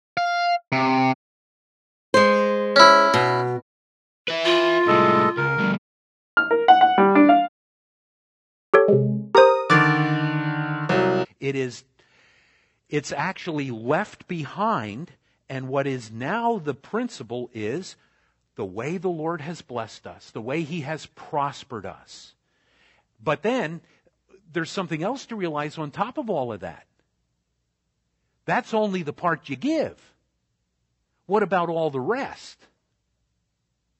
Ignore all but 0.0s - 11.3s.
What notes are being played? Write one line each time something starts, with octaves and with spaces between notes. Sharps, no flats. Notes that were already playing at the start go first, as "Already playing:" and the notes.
F5
C3
G#3 C5
C#4 E4
B2
B4 E5
F4
C2 A2 G#3 A4 D#5
C#2 A#4
D2 G2
F6
A#4
F#5
F#5
G3
D4
F5
G4 A4 C#5
C3 G#3
G4 A#4 C5 A#5 D#6
D3 D#3 D6 A6
C2 F#3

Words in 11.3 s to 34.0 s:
It is it's actually left behind, and what is now the principle is the way the Lord has blessed us, the way He has prospered us. But then, there's something else to realize on top of all of that. That's only the part you give. What about all the rest?